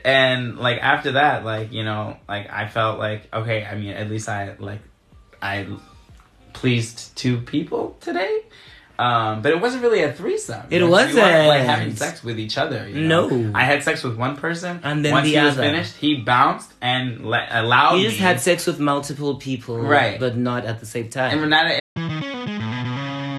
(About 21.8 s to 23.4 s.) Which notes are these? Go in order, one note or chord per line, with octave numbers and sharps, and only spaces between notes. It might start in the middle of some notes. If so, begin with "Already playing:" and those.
E3
D#3
C#4
B3
G#3
A2
B2
B2
C#3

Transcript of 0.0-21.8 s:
and like after that, like you know, like I felt like okay. I mean, at least I like I pleased two people today. Um, but it wasn't really a threesome. It You know, we weren't, like having sex with each other. You know? No. I had sex with one person, And then once the he was finished, he bounced and allowed He just me. had sex with multiple people, Right. But not at the same time. And Renata,